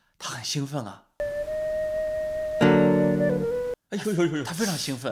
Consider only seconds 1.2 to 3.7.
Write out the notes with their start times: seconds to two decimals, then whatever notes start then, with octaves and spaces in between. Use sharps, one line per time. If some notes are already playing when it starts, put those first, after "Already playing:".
Already playing: D5
1.46 D#5
2.61 D3 F#3 A#3 D5
3.19 D5
3.30 B4
3.40 A#4
3.51 B4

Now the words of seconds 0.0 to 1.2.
他很兴奋啊，